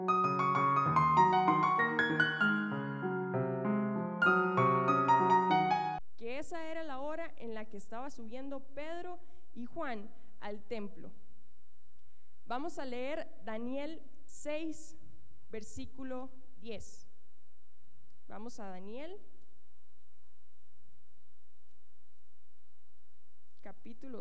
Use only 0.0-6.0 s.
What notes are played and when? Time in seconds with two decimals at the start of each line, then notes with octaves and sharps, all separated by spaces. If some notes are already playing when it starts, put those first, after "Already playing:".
Already playing: F#3
0.08 D#6
0.24 C#3 D#6
0.39 C#6
0.55 C#3 C#6
0.76 D#6
0.86 D#2
0.96 C6
1.17 F#3 A#5
1.33 F#5
1.48 D#3 C6
1.63 C#6
1.78 A#3 A#6
1.99 G#6
2.09 D#3
2.20 F#6
2.41 G#3 F6
2.71 C#3
3.02 F#3
3.34 C3
3.65 G#3
3.96 F3
4.22 F6
4.26 F#3 D#6
4.57 C3 C#6
4.88 C#4 D#6
5.08 A#5
5.19 F#3
5.30 A#5
5.50 D#3 F#5
5.71 G#5